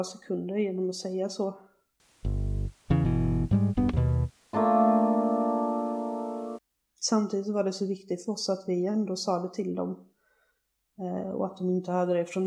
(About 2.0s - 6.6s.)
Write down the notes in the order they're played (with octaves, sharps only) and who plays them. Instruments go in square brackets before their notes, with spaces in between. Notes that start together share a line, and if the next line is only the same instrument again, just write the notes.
[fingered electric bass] G1
E2 C#3 E3
G1 B2 E3
G#2 G3 G#3
E1 G2 B3
D#2 B2
[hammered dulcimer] A3 A#3 D4 F4